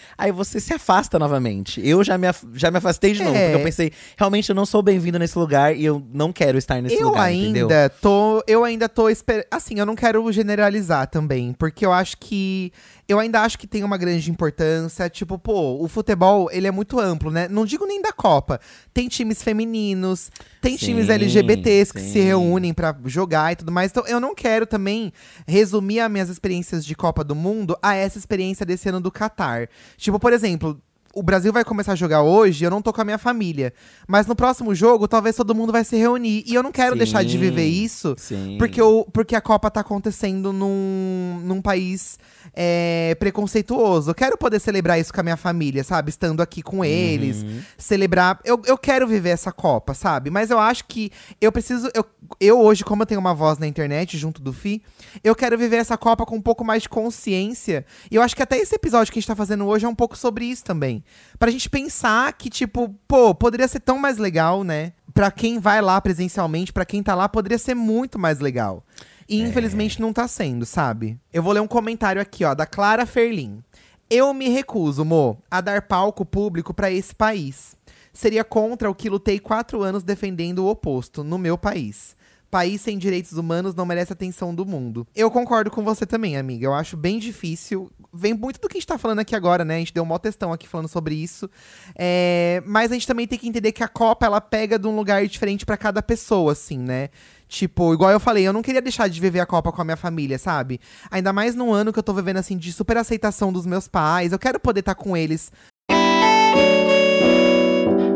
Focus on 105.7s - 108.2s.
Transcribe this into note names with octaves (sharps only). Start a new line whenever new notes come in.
G3 B3 D4 E4 G4
A4
F#3 A3 D4 C#5
C#5
F#3 B3 E4 B4 D5
G3 B3 E4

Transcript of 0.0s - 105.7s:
Aí você se afasta novamente. Eu já me, já me afastei de novo, É. porque eu pensei, realmente eu não sou bem-vindo nesse lugar e eu não quero estar nesse eu lugar, ainda entendeu? tô. Eu ainda tô esperando. Assim, eu não quero generalizar também. Porque eu acho que. Eu ainda acho que tem uma grande importância. Tipo, pô, o futebol, ele é muito amplo, né? Não digo nem da Copa. Tem times femininos, tem Sim, times LGBTs que se reúnem pra jogar e tudo mais. Então eu não quero também resumir as minhas experiências de Copa do Mundo a essa experiência desse ano do Catar. Tipo, por exemplo, o Brasil vai começar a jogar hoje, eu não tô com a minha família. Mas no próximo jogo, talvez todo mundo vai se reunir. E eu não quero Sim, deixar de viver isso, sim. porque, o, porque a Copa tá acontecendo num, num país é, preconceituoso. Eu quero poder celebrar isso com a minha família, sabe? Estando aqui com eles. Uhum. Celebrar. Eu, eu quero viver essa Copa, sabe? Mas eu acho que eu preciso. Eu, eu hoje, como eu tenho uma voz na internet junto do Fi, eu quero viver essa Copa com um pouco mais de consciência. E eu acho que até esse episódio que a gente tá fazendo hoje é um pouco sobre isso também. Pra gente pensar que, tipo, pô, poderia ser tão mais legal, né? Pra quem vai lá presencialmente, pra quem tá lá, poderia ser muito mais legal. E infelizmente não tá sendo, sabe? Eu vou ler um comentário aqui, ó, da Clara Ferlin. Eu me recuso, Mo, a dar palco público pra esse país. Seria contra o que lutei quatro anos defendendo o oposto, no meu país. País sem direitos humanos não merece atenção do mundo. Eu concordo com você também, amiga. Eu acho bem difícil. Vem muito do que a gente tá falando aqui agora, né? A gente deu um mó textão aqui falando sobre isso. É, Mas a gente também tem que entender que a Copa, ela pega de um lugar diferente pra cada pessoa, assim, né? Tipo, igual eu falei, eu não queria deixar de viver a Copa com a minha família, sabe? Ainda mais num ano que eu tô vivendo, assim, de super aceitação dos meus pais. Eu quero poder estar com eles